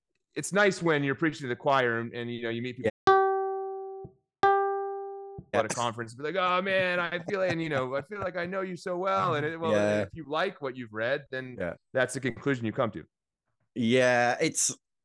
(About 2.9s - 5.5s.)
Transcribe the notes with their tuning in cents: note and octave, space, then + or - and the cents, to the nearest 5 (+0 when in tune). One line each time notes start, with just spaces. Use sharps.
G4 -30
G4 +10